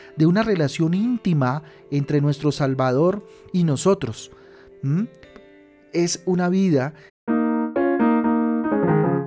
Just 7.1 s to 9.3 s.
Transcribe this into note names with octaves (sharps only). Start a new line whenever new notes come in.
A#3 D#4
C#4 F4
A#3 D#4
A#3 D#4
D#4
G#3 C#4
F3
D#3 G#3
C#3 F3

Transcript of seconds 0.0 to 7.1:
de una relación íntima entre nuestro Salvador y nosotros. Es una vida